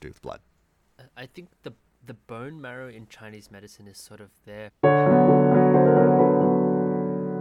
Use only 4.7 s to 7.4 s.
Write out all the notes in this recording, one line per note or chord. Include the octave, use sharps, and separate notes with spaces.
D3 C#5
F#3 B3
D3
F#3 B3
D3 C5
A#4
F#3 B3 A#4
A#4
D3 B4
F#3 B3